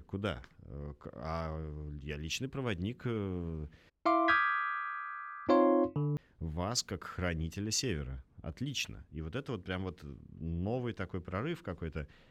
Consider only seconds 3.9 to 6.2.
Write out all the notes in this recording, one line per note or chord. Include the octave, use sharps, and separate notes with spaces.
E4 E5 F5 C6 D6
D6 D#6 F6 G6 G#6 B6
C4 D#4 F4 C#5 F5 C6
D3